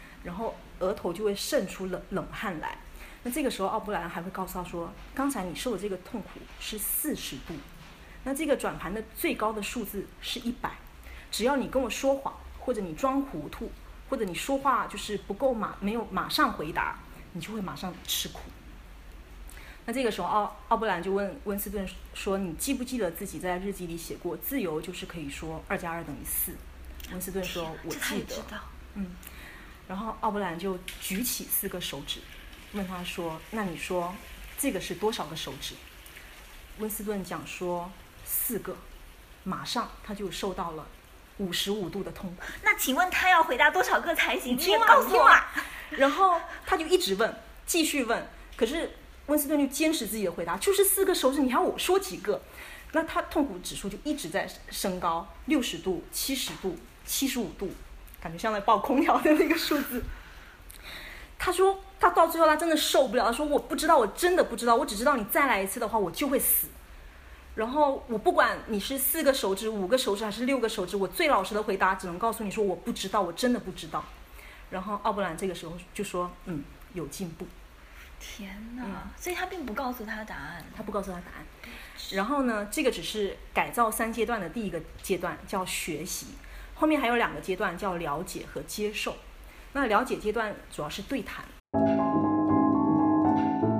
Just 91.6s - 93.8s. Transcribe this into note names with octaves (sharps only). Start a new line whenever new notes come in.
A1 E5 G#5
G#5 C6
G#2 D#3
G#5 C6
A1 G#5 C6
A5 C#6
G#2 D#3
G#5 C6
A1 F#5 A5
A2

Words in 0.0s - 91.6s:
然后额头就会渗出冷冷汗来。那这个时候，奥布莱恩还会告诉他说：“刚才你受的这个痛苦是四十度，那这个转盘的最高的数字是一百。”只要你跟我说谎，或者你装糊涂，或者你说话就是不够马，没有马上回答，你就会马上吃苦。那这个时候，奥奥布兰就问温斯顿说：“你记不记得自己在日记里写过，自由就是可以说二加二等于四？”温斯顿说：“我记得。”嗯。然后奥布兰就举起四个手指，问他说：“那你说这个是多少个手指？”温斯顿讲说：“四个。”马上他就受到了。五十五度的痛苦。那请问他要回答多少个才行？你也告诉我。然后他就一直问，继续问。可是温斯顿就坚持自己的回答，就是四个手指，你还要我说几个？那他痛苦指数就一直在升高，六十度、七十度、七十五度，感觉像在报空调的那个数字。他说他到最后他真的受不了，他说我不知道，我真的不知道，我只知道你再来一次的话，我就会死。然后我不管你是四个手指、五个手指还是六个手指，我最老实的回答只能告诉你说我不知道，我真的不知道。然后奥布兰这个时候就说：“嗯，有进步。”天哪！所以他并不告诉他答案，他不告诉他答案。然后呢，这个只是改造三阶段的第一个阶段，叫学习。后面还有两个阶段，叫了解和接受。那了解阶段主要是对谈，